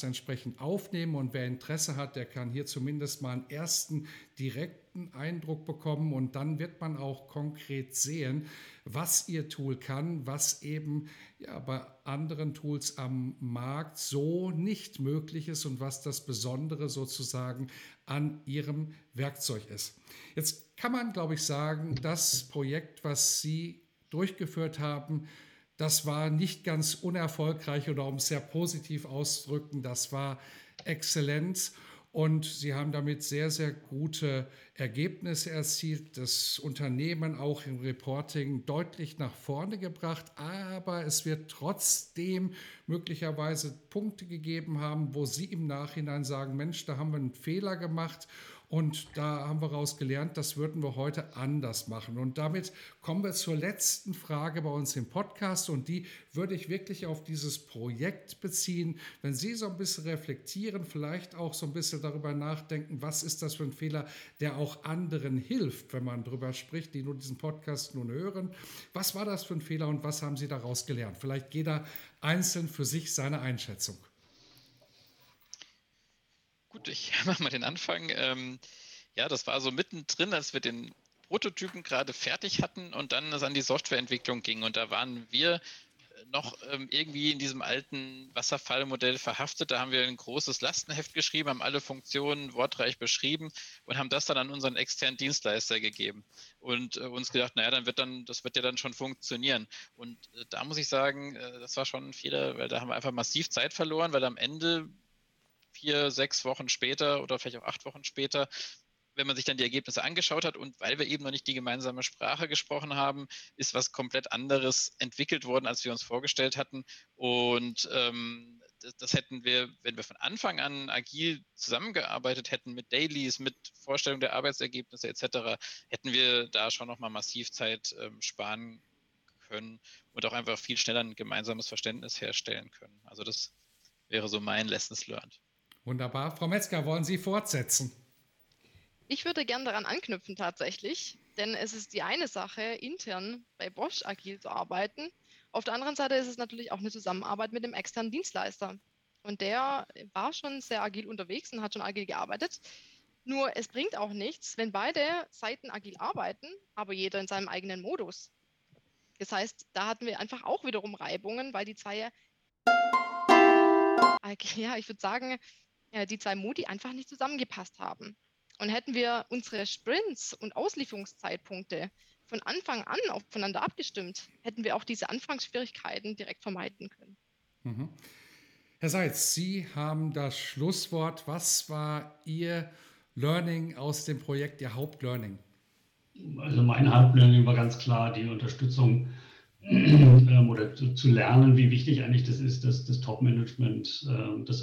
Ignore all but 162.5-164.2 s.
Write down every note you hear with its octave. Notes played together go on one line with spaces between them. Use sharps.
F5
C6
E4 F4 G4
F5 C6